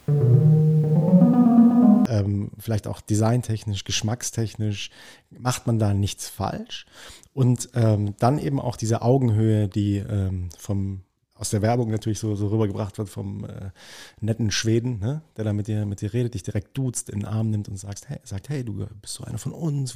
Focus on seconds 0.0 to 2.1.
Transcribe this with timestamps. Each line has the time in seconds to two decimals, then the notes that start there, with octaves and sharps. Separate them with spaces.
0.08 D3
0.21 B2
0.33 D#3
0.83 D#3
0.96 F3
1.08 F#3
1.21 B3
1.33 B3
1.46 A#3
1.58 B3
1.71 B3
1.82 G#3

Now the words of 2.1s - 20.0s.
ähm, vielleicht auch designtechnisch, geschmackstechnisch macht man da nichts falsch. Und ähm, dann eben auch diese Augenhöhe, die ähm, vom aus der Werbung natürlich so, so rübergebracht wird vom äh, netten Schweden, ne, der da mit dir, mit dir redet, dich direkt duzt, in den Arm nimmt und sagt, hey, sagt, hey, du bist so einer von uns,